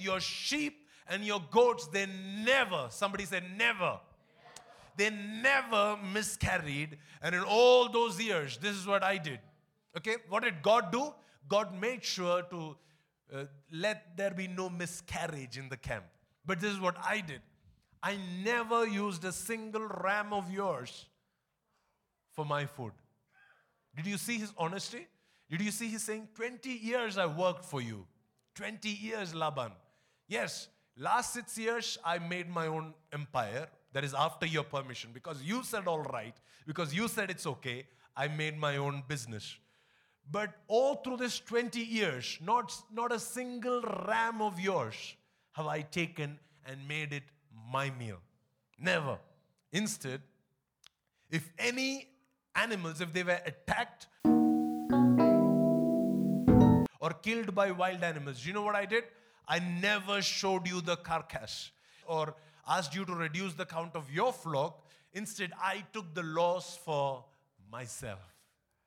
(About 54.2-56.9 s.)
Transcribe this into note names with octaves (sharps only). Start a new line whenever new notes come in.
A#3 D#4 F#5
B2 B3 C#4
D#3 G3 E4
A#1 E2 G#2 B3 A4
A4 D5 A#5